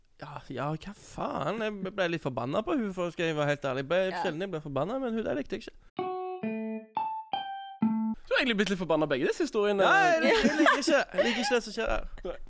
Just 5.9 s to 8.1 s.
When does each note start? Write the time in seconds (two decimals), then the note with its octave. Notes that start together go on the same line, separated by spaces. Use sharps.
5.99 F#4
6.43 A3
6.97 A5
7.33 G5
7.82 A3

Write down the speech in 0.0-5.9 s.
Ja, ja, hva faen? Jeg ble litt forbanna på hun for skal jeg være helt ærlig. Jeg ble Ja. sjelden jeg ble forbanna, men hun det likte jeg ikke.